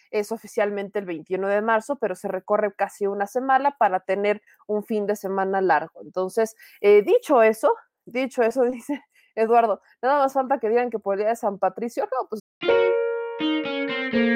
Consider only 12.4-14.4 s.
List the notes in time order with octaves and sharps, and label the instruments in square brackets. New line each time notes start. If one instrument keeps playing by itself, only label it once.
[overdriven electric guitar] F4
[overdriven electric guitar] F#4 [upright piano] A#4 C#5
[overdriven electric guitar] D#4
C#4
C4
[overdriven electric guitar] A#3 [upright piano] A4 C5